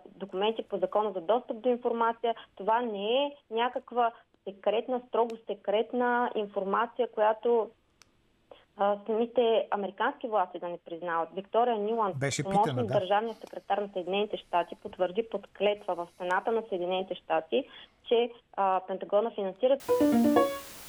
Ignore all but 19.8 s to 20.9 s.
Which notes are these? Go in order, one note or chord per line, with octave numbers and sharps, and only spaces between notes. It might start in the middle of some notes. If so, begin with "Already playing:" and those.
B4
D4
A#3
D4
C#5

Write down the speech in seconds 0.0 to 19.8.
документи по закона за достъп до информация. Това не е някаква секретна, строго секретна информация, която самите американски власти да не признават. Виктория Ниланд, помощник да. държавния секретар на Съединените щати, потвърди под клетва в Сената на Съединените щати, че а, Пентагона финансира